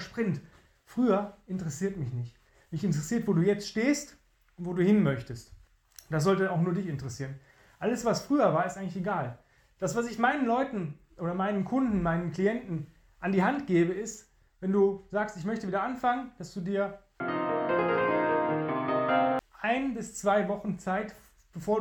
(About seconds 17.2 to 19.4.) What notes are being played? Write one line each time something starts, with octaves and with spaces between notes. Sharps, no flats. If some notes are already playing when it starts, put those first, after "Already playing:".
Already playing: C3 F3 F5
D#4 D#5
A#3
F3 C5
G#4
A#2 A#4
C5
D#4
A#3
D#3
C3
C3 D#5
C4 F5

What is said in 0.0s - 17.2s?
Sprint. Früher interessiert mich nicht. Mich interessiert, wo du jetzt stehst und wo du hin möchtest. Das sollte auch nur dich interessieren. Alles, was früher war, ist eigentlich egal. Das, was ich meinen Leuten oder meinen Kunden, meinen Klienten an die Hand gebe, ist, wenn du sagst, ich möchte wieder anfangen, dass du dir